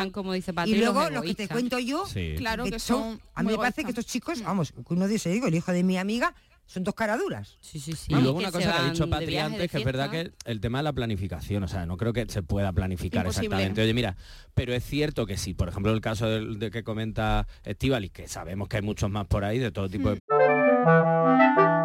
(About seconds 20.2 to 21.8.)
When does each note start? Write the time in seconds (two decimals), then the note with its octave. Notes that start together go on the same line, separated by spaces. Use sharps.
20.30 D3 A4
20.39 C5
20.48 C4 D5
20.67 B3
20.85 E3
21.03 E3
21.20 C4
21.39 D4 E5
21.57 E3 G4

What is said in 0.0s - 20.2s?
están, como dice y luego los lo que te cuento yo, Sí. Claro que que son a mí me parece que estos chicos, vamos, que uno ellos, digo, el hijo de mi amiga, son dos caraduras. Sí, sí, sí. Y luego una cosa que ha dicho Patri antes, que es verdad que el tema de la planificación, o sea, no creo que se pueda planificar Imposible. exactamente. Oye, mira, pero es cierto que sí, por ejemplo, el caso del- de, que comenta Estivali, que sabemos que hay muchos más por ahí, de todo tipo de Hmm.